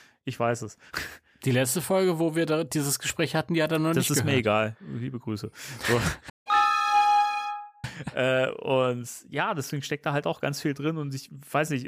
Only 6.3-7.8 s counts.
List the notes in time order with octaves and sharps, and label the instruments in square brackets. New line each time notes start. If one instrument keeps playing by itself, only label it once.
[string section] G#5 [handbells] D#6 E6 A6